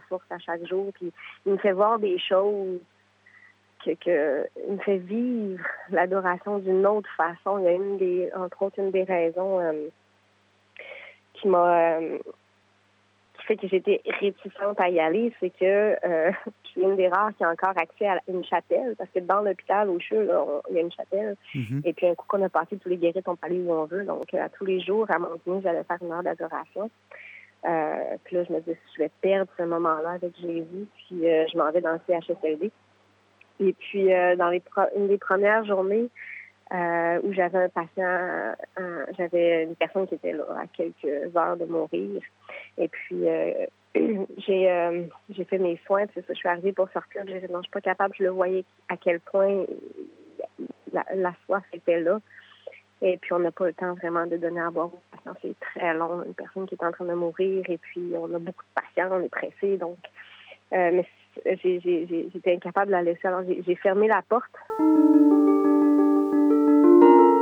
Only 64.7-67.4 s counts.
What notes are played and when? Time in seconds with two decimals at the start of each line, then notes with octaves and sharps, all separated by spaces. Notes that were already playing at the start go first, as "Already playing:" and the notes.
Already playing: A4 A5
64.79 D#4
64.96 D4
65.14 D4
65.31 G4
65.47 G4
65.64 D4
65.82 D4
65.98 G4
66.16 G4
66.33 D4
66.50 A4
66.67 D4
66.84 F4
67.02 C#4 A#4 A#5
67.19 A4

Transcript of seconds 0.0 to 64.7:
force à chaque jour puis il me fait voir des choses que, que il me fait vivre l'adoration d'une autre façon. Il y a une des entre autres une des raisons euh, qui m'a euh, fait que j'étais réticente à y aller c'est que euh, je suis une des rares qui a encore accès à une chapelle parce que dans l'hôpital au CHU là, on- il y a une chapelle Mhm. et puis un coup qu'on a passé, tous les guérites, on peut aller où on veut. Donc, euh, à tous les jours, à mon dîner, j'allais faire une heure d'adoration. Euh, puis là, je me disais, je vais perdre ce moment-là avec Jésus. Puis euh, je m'en vais dans le CHSLD. Et puis, euh, dans les pro- une des premières journées euh, où j'avais un patient, j'avais une personne qui était là à quelques heures de mourir. Et puis, euh, j'ai euh, j'ai fait mes soins. Puis ça, je suis arrivée pour sortir. J'ai dit, non, je suis pas capable. Je le voyais à quel point la, la soif était là. Et puis, on n'a pas le temps vraiment de donner à boire aux patients. C'est très long. Une personne qui est en train de mourir. Et puis, on a beaucoup de patients. On est pressé. Donc, euh, mais j'étais incapable de la laisser. Alors, j'ai fermé la porte